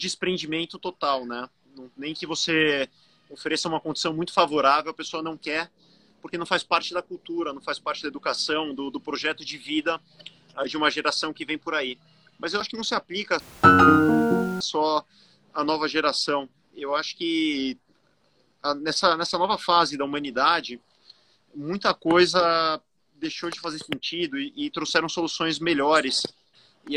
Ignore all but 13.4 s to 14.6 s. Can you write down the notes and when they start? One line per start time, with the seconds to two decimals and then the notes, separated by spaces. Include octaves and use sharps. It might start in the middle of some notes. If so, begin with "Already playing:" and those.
13.64 F#2 E6 F#6
13.79 D#6 F6
13.87 D#3
14.08 A#3
14.31 F#3